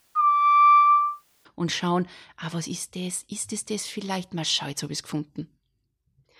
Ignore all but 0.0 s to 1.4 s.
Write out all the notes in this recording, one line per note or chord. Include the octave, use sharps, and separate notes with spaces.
D6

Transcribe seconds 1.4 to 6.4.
und schauen, ah, was ist das? Ist ist es das vielleicht? Mal schau, jetzt habe ich es gefunden.